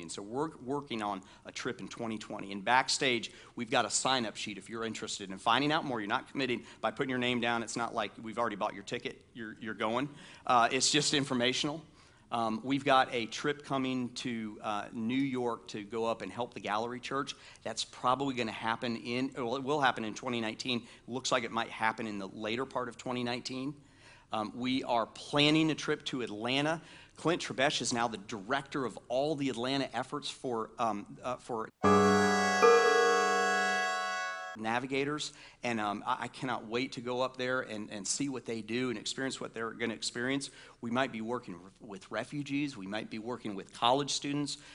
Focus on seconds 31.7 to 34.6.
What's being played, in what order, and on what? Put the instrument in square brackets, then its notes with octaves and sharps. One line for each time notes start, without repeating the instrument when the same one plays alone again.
[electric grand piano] G2 G#4 D6 [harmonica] C#5 E5 F#5
[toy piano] A4 A#4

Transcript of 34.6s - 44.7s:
navigators. And um, I, I, cannot wait to go up there and, and see what they do and experience what they're going to experience. We might be working with refugees, we might be working with college students.